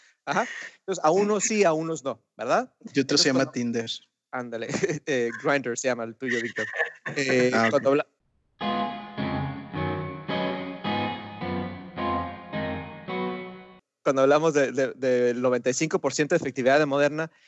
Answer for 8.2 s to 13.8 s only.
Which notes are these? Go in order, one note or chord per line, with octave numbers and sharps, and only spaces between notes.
G#3 B3 F4 G#4
F2 C#3 G#3
F#2 D#3 F#3
F#3 C#4 G#4 B4 D#5
G#2 F3 B3 D#4 G#4
F#2 F3 B3
F2 F3 G#3 B3 F4
F2 D#3 G#3 D#4
F#3 B3 F#4